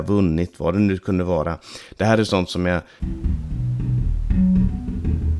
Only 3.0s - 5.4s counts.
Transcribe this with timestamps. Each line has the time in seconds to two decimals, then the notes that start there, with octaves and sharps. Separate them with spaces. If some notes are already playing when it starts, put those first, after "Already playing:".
3.02 C2
3.24 D#2
3.51 B1
3.80 B1
3.98 D#1
4.30 F#3
4.55 D#1
4.69 B3
4.88 E2
5.05 D#2
5.22 D#2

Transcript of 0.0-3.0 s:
vunnit, vad det nu kunde vara. Det här är sånt som jag